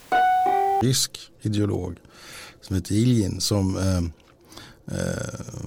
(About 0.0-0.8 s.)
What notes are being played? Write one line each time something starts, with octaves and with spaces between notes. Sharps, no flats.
F#5
G4